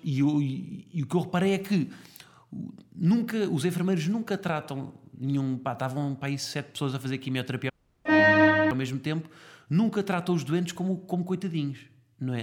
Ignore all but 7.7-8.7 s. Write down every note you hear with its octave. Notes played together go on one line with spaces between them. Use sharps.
G#2 G3 D#4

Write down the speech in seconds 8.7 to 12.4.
ao mesmo tempo, nunca tratam os doentes como, como coitadinhos, não é?